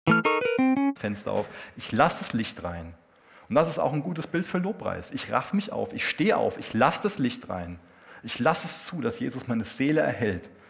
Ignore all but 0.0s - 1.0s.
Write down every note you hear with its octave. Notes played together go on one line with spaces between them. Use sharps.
E3 A3 F6
D#4 A4 A#4 C#6
A#4 B4
C4
C#4